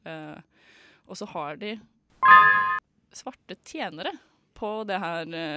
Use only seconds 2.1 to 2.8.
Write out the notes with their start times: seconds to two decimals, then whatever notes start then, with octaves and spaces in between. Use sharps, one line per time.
2.23 C6
2.25 G#6
2.28 D#6
2.31 A6